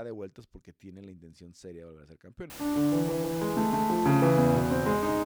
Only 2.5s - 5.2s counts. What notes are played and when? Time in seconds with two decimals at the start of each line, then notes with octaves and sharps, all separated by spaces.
2.60 D4
2.76 D3
2.92 E3
3.09 E3
3.24 E3
3.41 G#3
3.57 A3
3.73 A3
3.90 F3
4.06 C#3
4.22 E3
4.38 E2
4.54 B2
4.70 C4
4.86 G#3
5.03 D#4